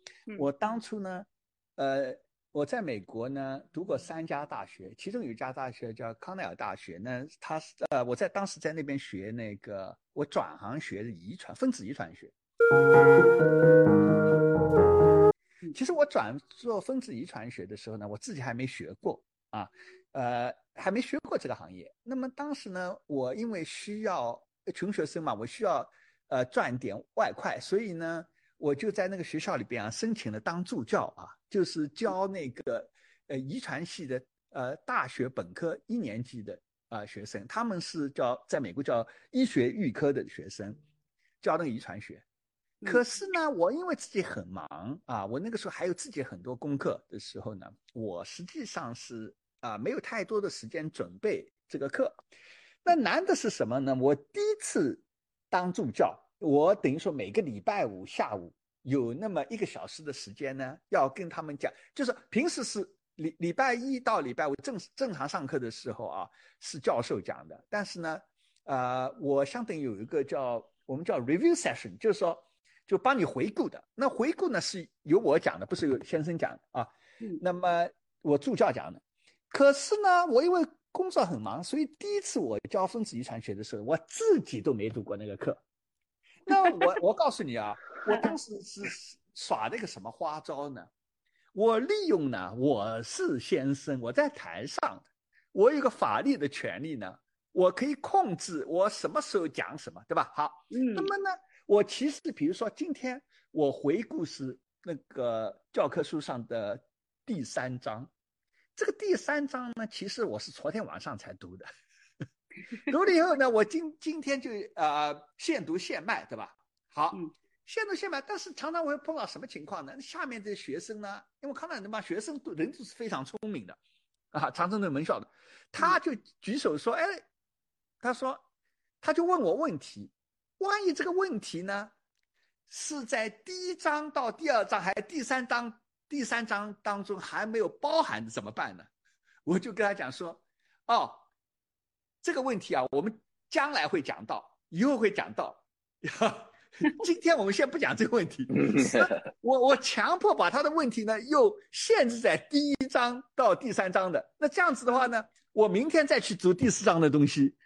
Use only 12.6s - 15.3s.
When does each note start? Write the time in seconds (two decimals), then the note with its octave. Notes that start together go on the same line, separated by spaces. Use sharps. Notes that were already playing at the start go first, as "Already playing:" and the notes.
Already playing: A#4
12.71 C#3
12.94 C#3
13.18 F3
13.39 D#3 B4
13.50 A#4
13.59 D#3 B4
13.86 G#2 A#4
14.08 D#3
14.32 D#3
14.55 F1
14.71 A#4
14.76 F2 G#4
15.00 D#3